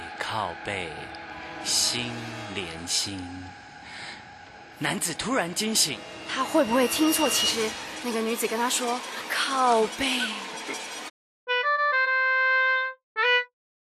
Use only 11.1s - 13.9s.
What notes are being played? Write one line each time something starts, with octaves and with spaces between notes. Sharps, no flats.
B4
D5
D5
C5
C5
A4
B4